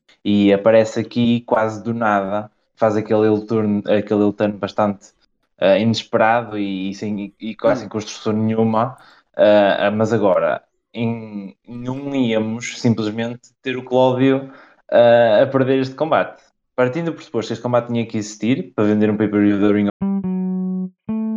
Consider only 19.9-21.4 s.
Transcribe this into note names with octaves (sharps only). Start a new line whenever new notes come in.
G3
F#3
A3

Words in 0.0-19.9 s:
E aparece aqui quase do nada, faz aquele turno, aquele turno bastante uh, inesperado e, e, sem, e quase sem construção nenhuma. Uh, mas agora, em, não íamos simplesmente ter o Cláudio a perder este combate partindo do pressuposto que este combate tinha que existir para vender um pay-per-view da Ring